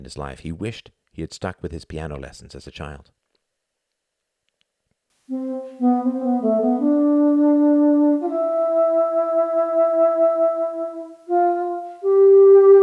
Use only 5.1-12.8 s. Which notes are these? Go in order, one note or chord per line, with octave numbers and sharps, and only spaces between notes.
C4
B3
C4
B3
A3
B3
D4
F4
E4
F4
G4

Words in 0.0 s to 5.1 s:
his life. He wished he had stuck with his piano lessons as a child.